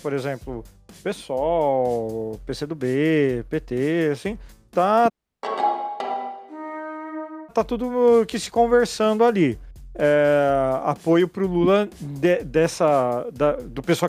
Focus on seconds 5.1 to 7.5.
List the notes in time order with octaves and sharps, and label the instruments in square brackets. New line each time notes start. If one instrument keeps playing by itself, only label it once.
[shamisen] F#3 A3 C#5
F4 F#5 G#5
G3 B3
[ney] D#4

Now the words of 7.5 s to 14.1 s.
tá tudo que se conversando ali é, apoio pro Lula de- dessa da- do pessoal